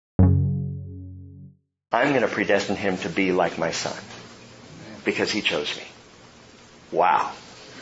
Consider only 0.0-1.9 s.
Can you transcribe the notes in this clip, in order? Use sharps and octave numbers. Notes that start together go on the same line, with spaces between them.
F#2 C#3